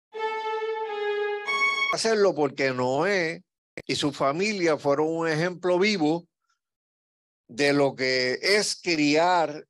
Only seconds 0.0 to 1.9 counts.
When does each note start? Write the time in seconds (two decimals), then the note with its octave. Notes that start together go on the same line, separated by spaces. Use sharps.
0.15 A4
0.85 G#4
1.48 C#6